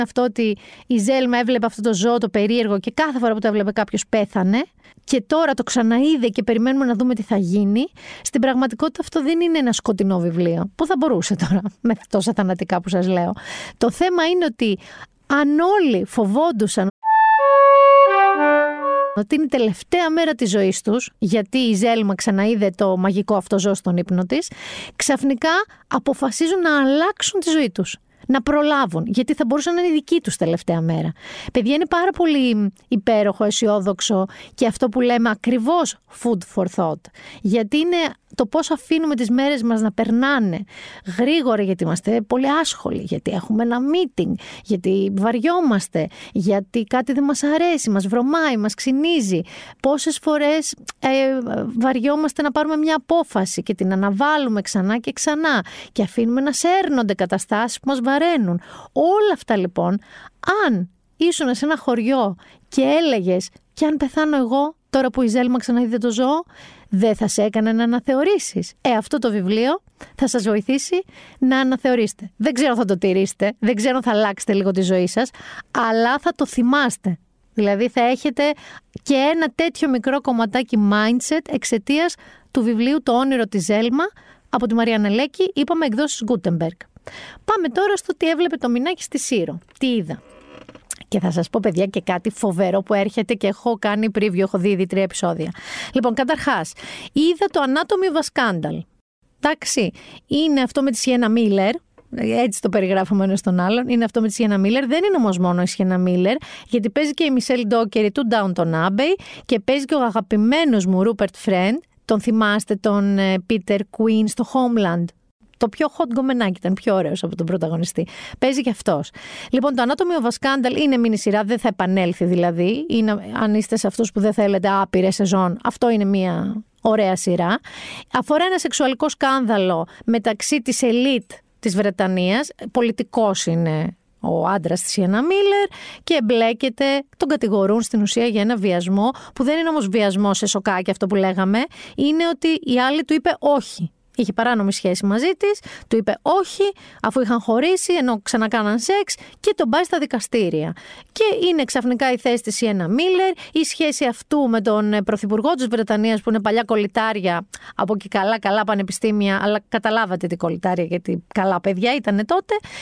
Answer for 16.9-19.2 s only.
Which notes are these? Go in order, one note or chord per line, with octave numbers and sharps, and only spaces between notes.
A5
C#5
G4
D4
C#5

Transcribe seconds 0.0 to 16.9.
αυτό ότι η Ζέλμα έβλεπε αυτό το ζώο το περίεργο και κάθε φορά που το έβλεπε κάποιος πέθανε, και τώρα το ξαναείδε και περιμένουμε να δούμε τι θα γίνει, στην πραγματικότητα αυτό δεν είναι ένα σκοτεινό βιβλίο. Πού θα μπορούσε τώρα με τόσα θανατικά που σας λέω. Το θέμα είναι ότι αν όλοι φοβόντουσαν